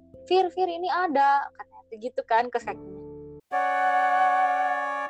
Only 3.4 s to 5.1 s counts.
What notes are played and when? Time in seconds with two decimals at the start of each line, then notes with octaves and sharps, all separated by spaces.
3.52 C#4 C#5 D5 F#5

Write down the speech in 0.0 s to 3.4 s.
Fir Fir ini ada katanya gitu kan ke kakinya